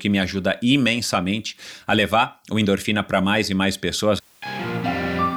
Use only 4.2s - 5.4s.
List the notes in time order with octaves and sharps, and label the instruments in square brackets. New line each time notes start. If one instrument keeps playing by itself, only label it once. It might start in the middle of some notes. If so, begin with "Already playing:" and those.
[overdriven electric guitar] C2 G#5
A#2 F3
[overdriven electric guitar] F2 G3 [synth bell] C4 F5 G5
[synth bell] D6